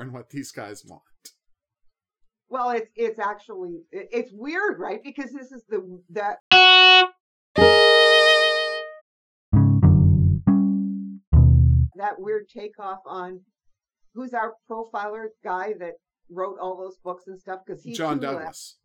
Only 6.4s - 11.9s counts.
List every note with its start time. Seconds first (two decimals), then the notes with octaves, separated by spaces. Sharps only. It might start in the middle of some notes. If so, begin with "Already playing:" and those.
6.52 F#4
7.58 G#4 A#4 D#5
9.53 G#2 C#3
9.83 F1 F#2 D3 F#3
10.47 G3 C#4
11.33 D#2 B2